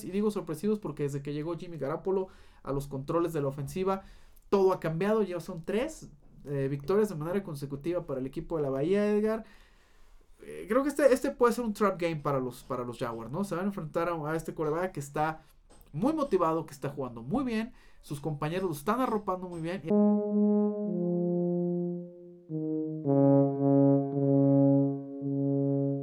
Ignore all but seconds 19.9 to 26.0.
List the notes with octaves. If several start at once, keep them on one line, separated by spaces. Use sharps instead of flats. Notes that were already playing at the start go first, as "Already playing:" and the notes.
Already playing: G#3
G#3
F3
D#3
C#3
C#3
C#3
C#3